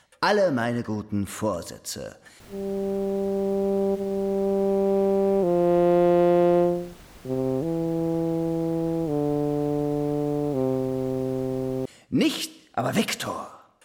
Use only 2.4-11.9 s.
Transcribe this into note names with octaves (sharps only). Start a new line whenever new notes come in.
G3
G3
F3
C3
E3
D3
C3